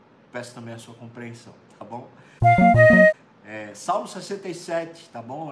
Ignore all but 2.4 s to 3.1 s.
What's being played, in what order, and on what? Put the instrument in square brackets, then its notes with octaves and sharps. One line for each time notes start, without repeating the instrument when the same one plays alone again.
[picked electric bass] A#2 [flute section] F5
[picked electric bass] F#3 A#3
[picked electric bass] A#2 [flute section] D#5
[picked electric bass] F#3 A#3